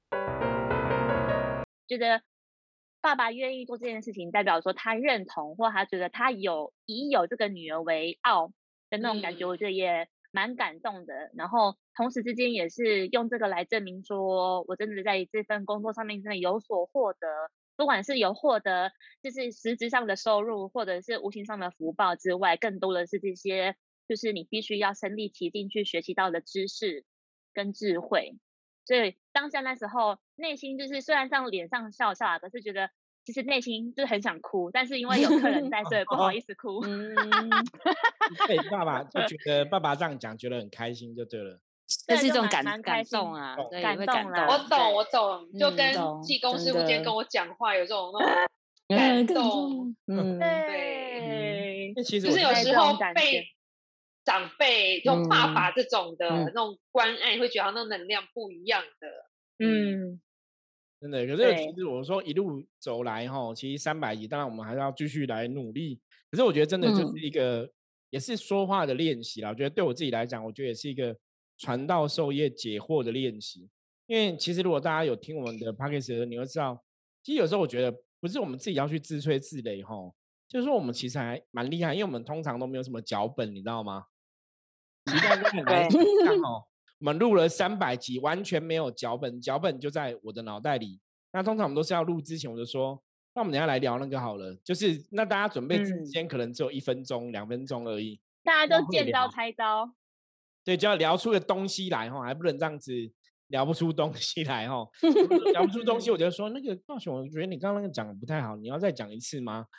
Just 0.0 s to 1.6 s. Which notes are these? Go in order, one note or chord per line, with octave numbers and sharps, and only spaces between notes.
G3 B4 C#5
C2
A#2 A#4 C5
G3
C2 A4 B4
C2
A#4 C5
A#2
B4 C#5
C2
C2 C#5 D#5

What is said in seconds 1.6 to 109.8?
觉得爸爸愿意做这件事情，代表说他认同或他觉得他有以有这个女儿为傲的那种感觉，我觉得也。蛮感动的，然后同时之间也是用这个来证明说，我真的在这份工作上面真的有所获得，不管是有获得就是实质上的收入，或者是无形上的福报之外，更多的是这些就是你必须要身力其境去学习到的知识跟智慧。所以当下那时候内心就是虽然上脸上笑笑啊，可是觉得。其实内心就很想哭，但是因为有客人在， 所以不好意思哭。嗯，对，爸爸就觉得爸爸这样讲，觉得很开心就对了。这是一种感感动啊，感动啊。我懂，我懂，就跟济公师傅今天跟我讲话有这种那种感动。嗯，对。其实就是有时候被长辈用爸爸这种的那种关爱，会觉得那能量不一样的。嗯。真的，可是其实我说一路走来哈，其实三百集，当然我们还是要继续来努力。可是我觉得真的就是一个，也是说话的练习啦。我觉得对我自己来讲，我觉得也是一个传道授业解惑的练习。因为其实如果大家有听我们的 p d c a s 你会知道，其实有时候我觉得不是我们自己要去自吹自擂哈，就是说我们其实还蛮厉害，因为我们通常都没有什么脚本，你知道吗？期待都很难看哦。我们录了三百集，完全没有脚本，脚本就在我的脑袋里。那通常我们都是要录之前，我就说，那我们等下来聊那个好了。就是那大家准备时间可能只有一分钟、两分钟而已，大家都见招拆招。对，就要聊出个东西来哈，还不能这样子聊不出东西来哈。聊不出东西，我就说那个道雄，我觉得你刚刚那个讲的不太好，你要再讲一次吗？